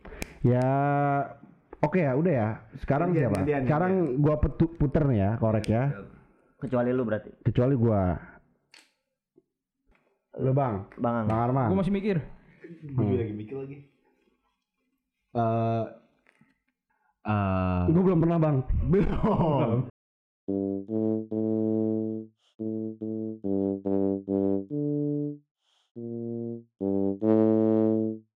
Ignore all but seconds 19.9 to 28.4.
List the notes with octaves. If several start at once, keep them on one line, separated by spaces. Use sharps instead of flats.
G2
A2
A2
A2
A2
G2
G2
G2
D3
A#2
G2
A2